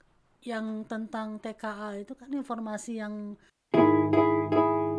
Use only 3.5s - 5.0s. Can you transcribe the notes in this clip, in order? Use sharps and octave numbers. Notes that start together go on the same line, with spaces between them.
G#2 D#3 E4 G#4
E4 G#4
E4 G#4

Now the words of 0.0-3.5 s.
yang tentang TKA itu kan informasi yang